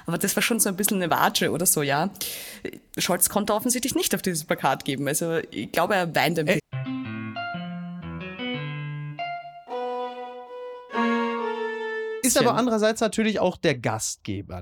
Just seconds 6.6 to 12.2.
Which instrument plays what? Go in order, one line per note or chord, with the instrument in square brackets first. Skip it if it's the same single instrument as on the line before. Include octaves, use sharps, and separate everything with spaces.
[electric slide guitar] C3
C4
A2
F5
F3
E2
F#3
B3
D3
F5
[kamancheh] B3 B4
B4
[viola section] A#3 C#5 [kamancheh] A#4
[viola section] A4